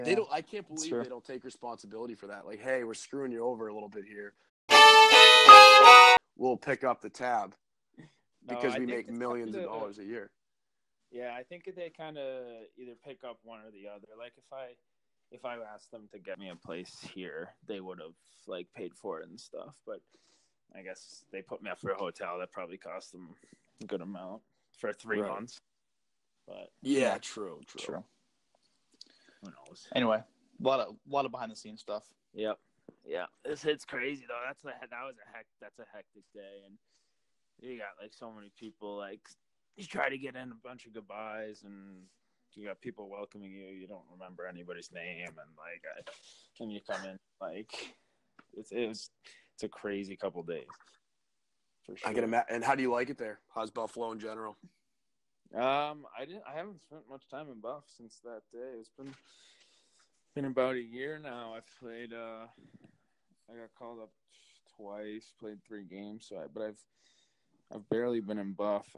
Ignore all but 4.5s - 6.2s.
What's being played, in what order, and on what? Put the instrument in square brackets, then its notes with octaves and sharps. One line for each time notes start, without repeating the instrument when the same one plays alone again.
[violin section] A4 [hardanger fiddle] D5
[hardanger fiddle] B4 D#5
[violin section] G#4 [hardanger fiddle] C5 G#5 [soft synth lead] D#6
[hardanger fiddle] F#4 B4 [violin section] A#5